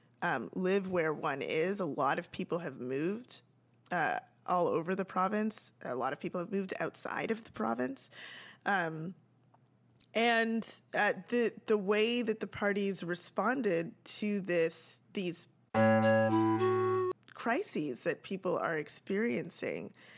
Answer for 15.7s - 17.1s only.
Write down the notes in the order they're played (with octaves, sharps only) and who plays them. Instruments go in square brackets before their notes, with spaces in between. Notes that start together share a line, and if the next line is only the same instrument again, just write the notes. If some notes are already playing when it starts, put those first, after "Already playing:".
[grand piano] A2 [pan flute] C#5
[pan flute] C#5
E4
F#4